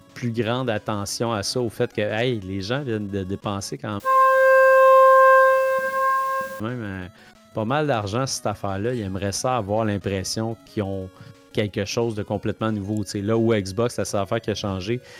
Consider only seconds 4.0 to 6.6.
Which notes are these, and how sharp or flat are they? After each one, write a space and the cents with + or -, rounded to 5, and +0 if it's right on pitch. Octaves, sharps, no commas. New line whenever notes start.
C5 +15
C5 +30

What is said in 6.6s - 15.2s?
même euh, pas mal d'argent cette affaire-là. Ils aimeraient ça avoir l'impression qu'ils ont quelque chose de complètement nouveau. là où Xbox, la seule affaire qui a changé,